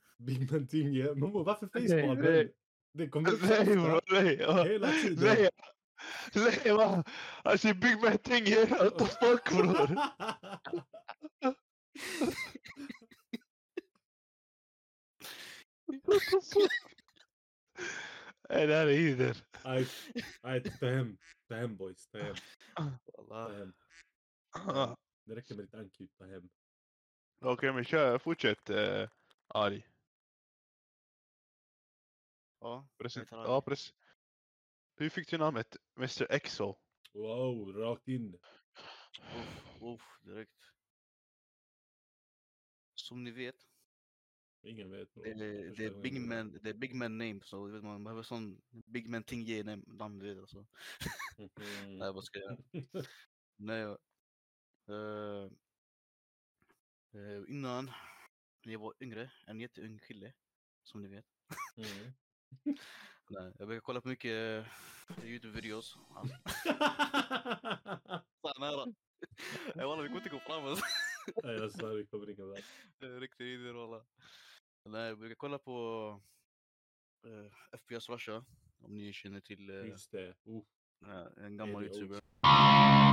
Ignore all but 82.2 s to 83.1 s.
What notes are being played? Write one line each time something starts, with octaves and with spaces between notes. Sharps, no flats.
C#2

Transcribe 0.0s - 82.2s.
Big Man Tinge. Momo, varför Nej, facepalm? nej. Det kommer upp så Nej bro, ofta. nej. ja. Hela tiden. Nej. Nej va? Alltså Big Man Thing here, what the fuck bror? What the fuck? Nej det här är Ider. Nej, nej, ta hem. Ta hem boys, ta hem. Ta Wallah. hem. Det räcker med ditt ankut, ta hem. Okej men kör, fortsätt uh, Ali. Ja, Present. Ja precis. Hur fick du namnet Mr Exo? Wow, rakt in. uff, uff, direkt. Som ni vet, Ingen vet. bro. det är, det är big man, det är big man name, så vet, man behöver sån big man Tinge namn, du vet alltså. Mhm. Nej, vad ska jag? Nej, uh, uh, innan, när jag var yngre, en jätteung kille, som ni vet. Mm. Nej, jag brukar kolla på mycket uh, Youtube-videos. Så här nära. Jag vi kommer inte gå fram alltså. Nej, jag svär, vi kommer inga väg. Eh, Riktigt idiot walla. Nej, jag brukar kolla på eh, FPS Russia. Om ni känner till eh, Just det. Uh, en gammal det youtuber.